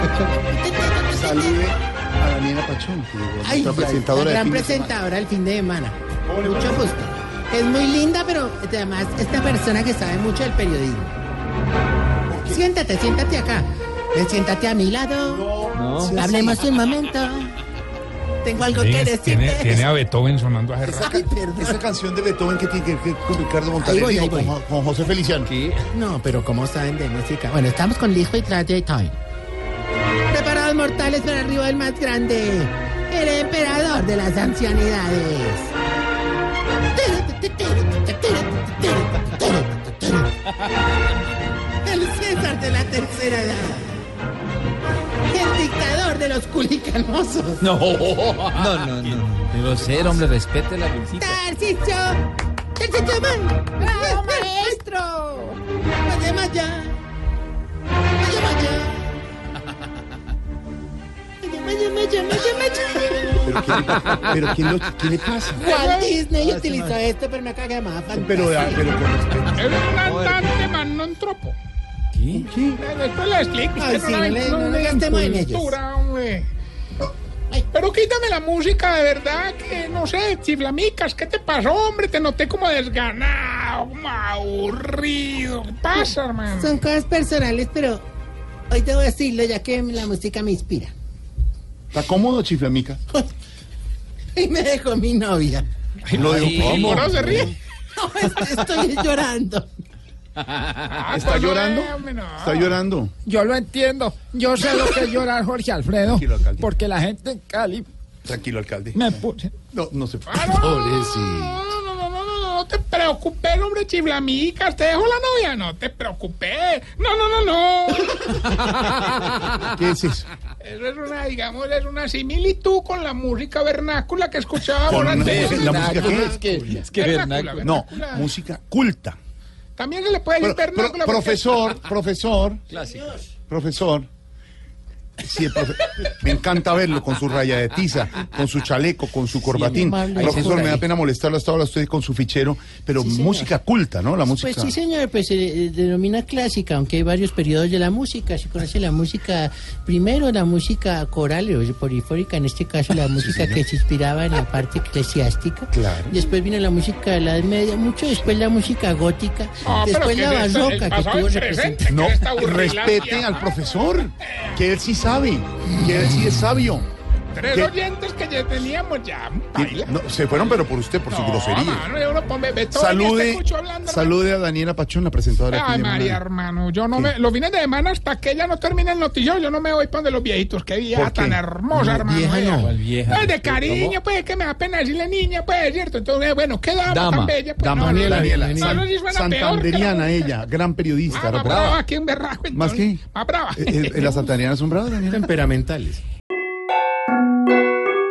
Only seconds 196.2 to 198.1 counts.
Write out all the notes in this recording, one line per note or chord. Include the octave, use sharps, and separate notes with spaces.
F#4
C5 F#5 A5
B3
F#4 B4 F#5
G4